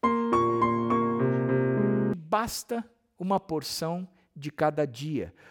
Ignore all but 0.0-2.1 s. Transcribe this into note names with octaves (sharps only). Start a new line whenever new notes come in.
A#3 C6
A#2 C#6
A#2 C6
A#3 C#6
C3
C3
G#3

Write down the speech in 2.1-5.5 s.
basta uma porção de cada dia.